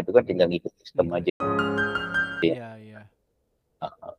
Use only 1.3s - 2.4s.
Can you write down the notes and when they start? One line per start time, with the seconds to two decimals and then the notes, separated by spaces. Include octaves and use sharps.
1.40 G#2 F3 G#3 C#4 D#6
1.59 F6
1.78 G6
1.95 F6
2.14 G6